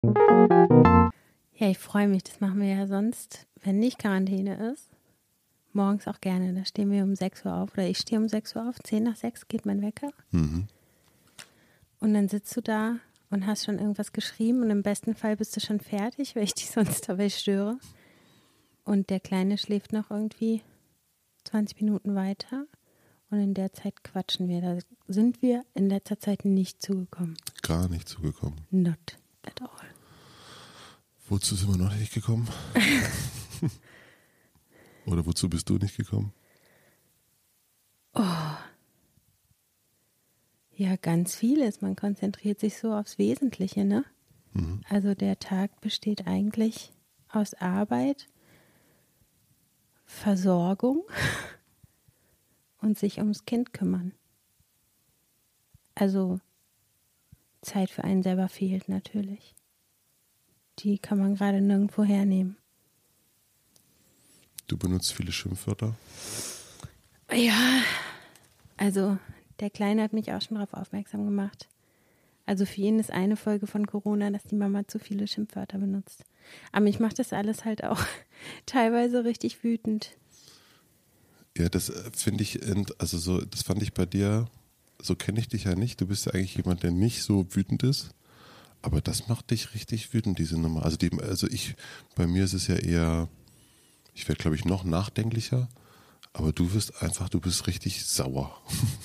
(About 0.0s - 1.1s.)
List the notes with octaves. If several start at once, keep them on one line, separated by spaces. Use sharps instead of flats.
A#2 G#3
G#4 A#4
F#3 A#3 G#4
F3 F4 G4 G#5
B2 D#3 B3 A#4
F2 A#3 A5 C6 E6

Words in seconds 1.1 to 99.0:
Ja, ich freue mich. Das machen wir ja sonst, wenn nicht Quarantäne ist. Morgens auch gerne. Da stehen wir um 6 Uhr auf. Oder ich stehe um 6 Uhr auf. 10 nach 6 geht mein Wecker. Mhm. Und dann sitzt du da und hast schon irgendwas geschrieben. Und im besten Fall bist du schon fertig, weil ich dich sonst dabei störe. Und der Kleine schläft noch irgendwie 20 Minuten weiter. Und in der Zeit quatschen wir. Da sind wir in letzter Zeit nicht zugekommen. Gar nicht zugekommen. Not at all. Wozu sind wir noch nicht gekommen? Oder wozu bist du nicht gekommen? Ja, ganz vieles. Man konzentriert sich so aufs Wesentliche, ne? Mhm. Also der Tag besteht eigentlich aus Arbeit, Versorgung und sich ums Kind kümmern. Also Zeit für einen selber fehlt natürlich. Die kann man gerade nirgendwo hernehmen. Du benutzt viele Schimpfwörter. Ja, also der Kleine hat mich auch schon darauf aufmerksam gemacht. Also für ihn ist eine Folge von Corona, dass die Mama zu viele Schimpfwörter benutzt. Aber mich macht das alles halt auch teilweise richtig wütend. Ja, das äh, finde ich, also so, das fand ich bei dir, so kenne ich dich ja nicht. Du bist ja eigentlich jemand, der nicht so wütend ist. Aber das macht dich richtig wütend, diese Nummer. Also, die, also ich, bei mir ist es ja eher, ich werde, glaube ich, noch nachdenklicher. Aber du wirst einfach, du bist richtig sauer.